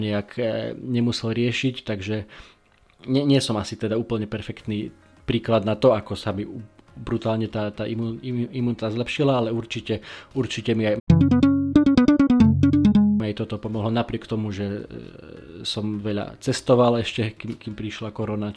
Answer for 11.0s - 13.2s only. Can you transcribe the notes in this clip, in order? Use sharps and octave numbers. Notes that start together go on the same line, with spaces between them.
F#2 C#3 E3
C#4
B3
C#4
D4
C#4
B3
D4
C#4
B3
F#2 C#3 A3
C#4
D4
G#3
G#3